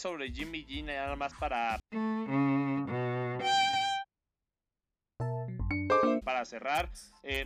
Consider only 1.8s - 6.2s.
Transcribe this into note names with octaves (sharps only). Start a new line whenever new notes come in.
A3
C#3
B2
G5
B2 A#4 E5 A5
F#3
G#1 F#2
D4 C#7
G#4 A4 C5 D#5 D6
A#3 D4 F4 E5